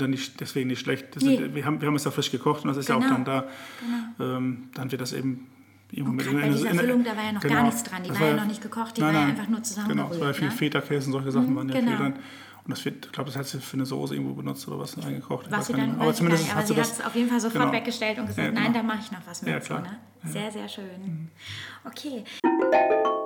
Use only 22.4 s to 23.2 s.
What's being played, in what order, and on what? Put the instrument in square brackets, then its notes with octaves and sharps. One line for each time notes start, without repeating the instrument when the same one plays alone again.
[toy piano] C#4 E4 F4
F#4 C5
D#5 E5 G5 A5
A4 D#5
C#6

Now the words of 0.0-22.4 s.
dann nicht deswegen nicht schlecht. Das Nee. sind, wir, haben, wir haben es ja frisch gekocht und das ist ja auch Genau. dann da. Ähm, dann wird das eben Und bei in- dieser in- Füllung, da war ja noch gar nichts dran. Die Das war ja noch nicht gekocht, die war ja einfach nur zusammengerührt, Genau, es war ja viel ne? Feta-Käse und solche Sachen waren ja genau. viel drin. Und das wird, ich glaube, das hat sie für eine Soße irgendwo benutzt oder was eingekocht. Was sie dann, gar nicht, aber hat sie das- hat es auf jeden Fall sofort genau. weggestellt und gesagt, Ja, genau. nein, da mache ich noch was mit. Ja, so, ne? Sehr, sehr schön. Okay,